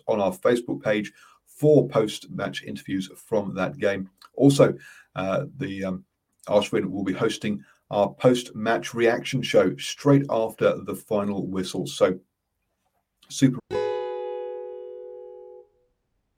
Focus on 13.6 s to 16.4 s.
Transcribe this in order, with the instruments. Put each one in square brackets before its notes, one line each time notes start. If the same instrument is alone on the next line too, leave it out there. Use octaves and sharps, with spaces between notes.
[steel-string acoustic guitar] F#4 G#4 B4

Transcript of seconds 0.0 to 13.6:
on our Facebook page for post match interviews from that game. Also, uh, the um, Archwin will be hosting our post match reaction show straight after the final whistle. So, Super